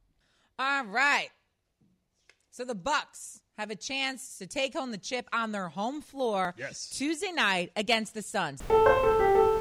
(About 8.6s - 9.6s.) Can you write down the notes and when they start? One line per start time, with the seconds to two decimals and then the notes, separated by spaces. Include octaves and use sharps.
8.70 A4
8.86 C5
9.03 A4
9.19 G4
9.35 A4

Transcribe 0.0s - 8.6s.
All right. So the Bucks have a chance to take home the chip on their home floor yes. Tuesday night against the Suns.